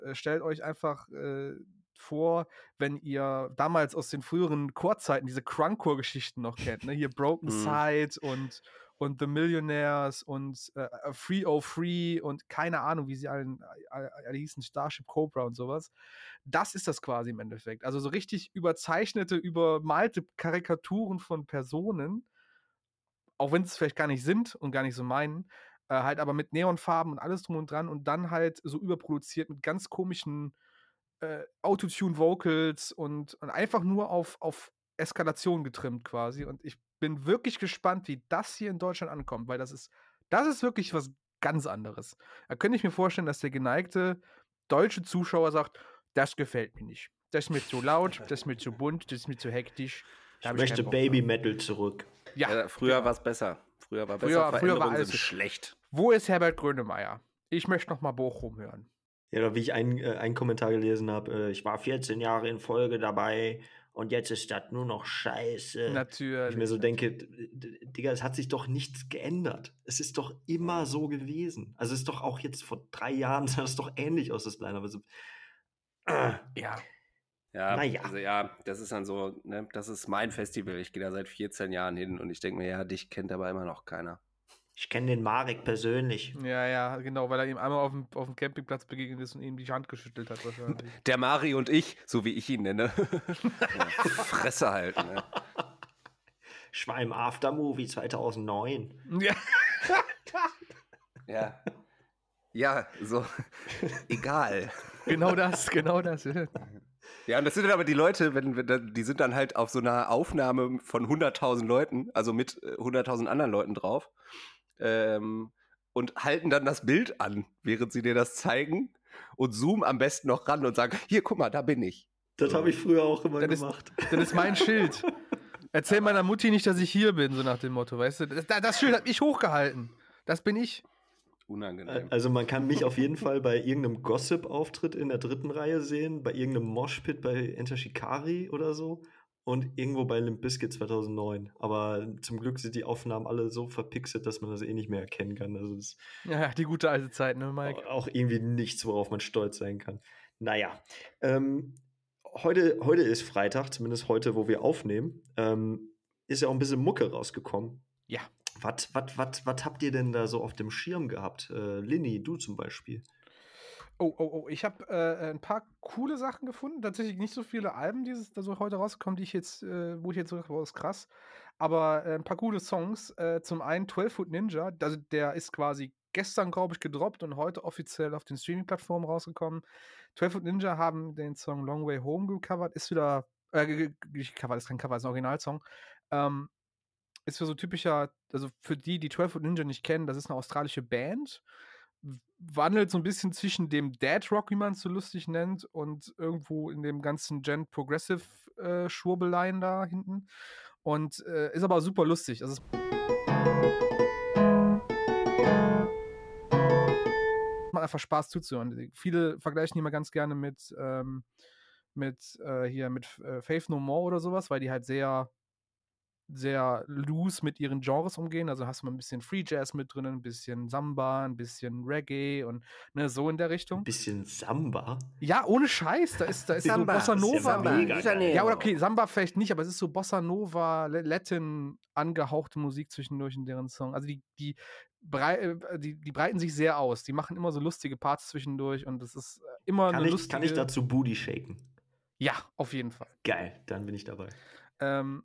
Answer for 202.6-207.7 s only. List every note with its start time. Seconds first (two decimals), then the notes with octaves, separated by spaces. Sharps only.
202.73 F#4
202.92 G#4
203.09 B4
203.27 D2 C#3 E3 G#3 A4
203.45 B4
203.63 G#4
203.81 B4
203.91 A4
203.99 B4
204.35 G#2 E3 G#3
204.90 A4
205.08 F#4
205.26 F#4
205.38 B4
205.43 F#2 C#3 E3 G#3 A4
206.51 D2 C#3 E3 B4
206.70 A4
206.88 G#4
207.06 A4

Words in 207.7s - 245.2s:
macht einfach Spaß zuzuhören. Viele vergleichen die mal ganz gerne mit, ähm, mit äh, hier mit äh, Faith No More oder sowas, weil die halt sehr sehr loose mit ihren Genres umgehen. Also hast du mal ein bisschen Free Jazz mit drin, ein bisschen Samba, ein bisschen Reggae und ne, so in der Richtung. Ein bisschen Samba? Ja, ohne Scheiß. Da ist, da ist Samba, so Bossa Nova. Samba, ja, oder okay, Samba vielleicht nicht, aber es ist so Bossa Nova, Latin angehauchte Musik zwischendurch in deren Song. Also die, die, brei äh, die, die breiten sich sehr aus. Die machen immer so lustige Parts zwischendurch und das ist äh, immer kann eine ich, lustige. Kann ich dazu Booty shaken? Ja, auf jeden Fall. Geil, dann bin ich dabei. Ähm,